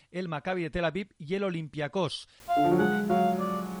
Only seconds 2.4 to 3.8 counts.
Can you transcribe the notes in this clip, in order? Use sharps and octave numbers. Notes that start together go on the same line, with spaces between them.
F5
D3
F3
F#3
G#3 F#5
F#3 F5
D5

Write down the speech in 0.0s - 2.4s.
el Maccabi de Tel Aviv y el Olympiacos.